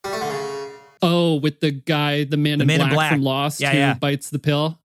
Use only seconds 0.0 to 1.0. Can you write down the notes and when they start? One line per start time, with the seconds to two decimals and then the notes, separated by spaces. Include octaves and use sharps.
0.04 G3
0.13 A3
0.21 D3
0.30 C#3